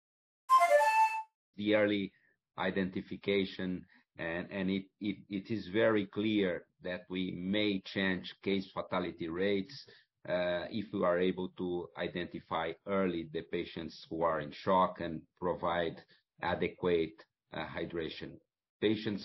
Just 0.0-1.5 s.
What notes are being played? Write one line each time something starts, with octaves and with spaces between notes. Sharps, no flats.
C6
F5
D5
A5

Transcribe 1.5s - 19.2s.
the early identification, and, and it, it, it is very clear that we may change case fatality rates if we are able to identify early the patients who are in shock and provide adequate uh, hydration. Patients